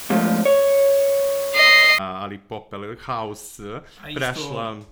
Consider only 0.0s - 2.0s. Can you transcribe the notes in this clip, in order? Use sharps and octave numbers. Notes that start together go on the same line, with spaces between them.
G#2 F3 A3
C#5
D#5 C7